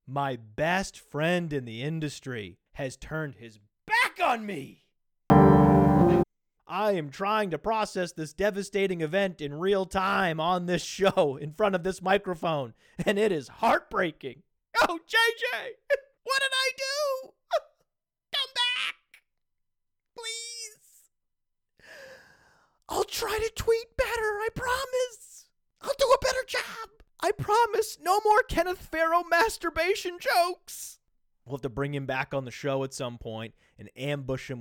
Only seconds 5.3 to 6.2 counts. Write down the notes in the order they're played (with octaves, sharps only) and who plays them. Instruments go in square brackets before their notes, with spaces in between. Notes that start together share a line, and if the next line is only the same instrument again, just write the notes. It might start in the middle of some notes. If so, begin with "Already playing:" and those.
Already playing: [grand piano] F1 D#2 D3 G3 A#3 G5
A1 F3